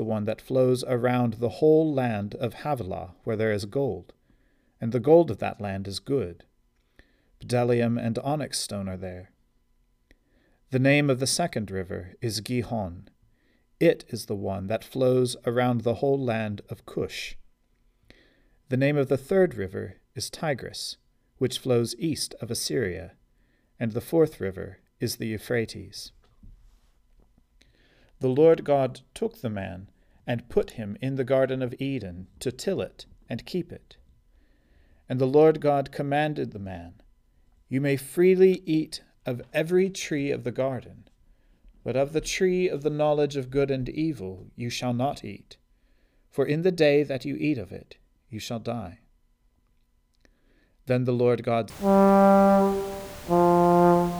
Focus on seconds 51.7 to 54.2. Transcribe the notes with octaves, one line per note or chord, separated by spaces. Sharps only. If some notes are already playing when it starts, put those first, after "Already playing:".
G3
F3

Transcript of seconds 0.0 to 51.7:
one that flows around the whole land of Havilah, where there is gold, and the gold of that land is good. Bdellium and onyx stone are there. The name of the second river is Gihon. It is the one that flows around the whole land of Cush. The name of the third river is Tigris, which flows east of Assyria, and the fourth river is the Euphrates the Lord God took the man and put him in the Garden of Eden to till it and keep it. And the Lord God commanded the man, You may freely eat of every tree of the garden, but of the tree of the knowledge of good and evil you shall not eat, for in the day that you eat of it you shall die. Then the Lord God